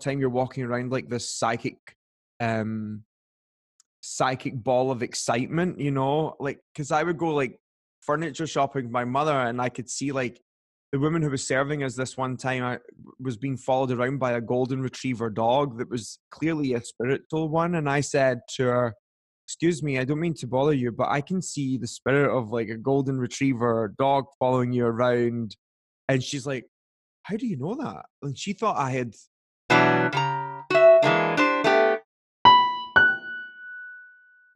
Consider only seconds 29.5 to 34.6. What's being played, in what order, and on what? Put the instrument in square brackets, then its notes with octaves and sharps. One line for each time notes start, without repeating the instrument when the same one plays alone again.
[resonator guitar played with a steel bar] B2 E3 F#3 G3 B3 D4
C#3 G4 A#5
F#4 E5
E3 G#3 A#3 D4
D4 G4 C5
A3 B3 G4
[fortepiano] B5
F#6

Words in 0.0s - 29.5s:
time you're walking around like this psychic, um, psychic ball of excitement, you know, like because I would go like furniture shopping with my mother, and I could see like the woman who was serving us this one time I was being followed around by a golden retriever dog that was clearly a spiritual one, and I said to her excuse me, I don't mean to bother you, but I can see the spirit of like a golden retriever dog following you around. And she's like, How do you know that? And she thought I had,